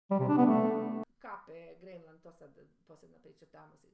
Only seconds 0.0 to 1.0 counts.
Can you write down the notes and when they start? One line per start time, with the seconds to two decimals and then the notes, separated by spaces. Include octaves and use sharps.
0.11 G3
0.20 C3
0.28 D4
0.37 B3
0.46 A3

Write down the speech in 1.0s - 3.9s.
kape Grenland, to sad posebna priča tamo si.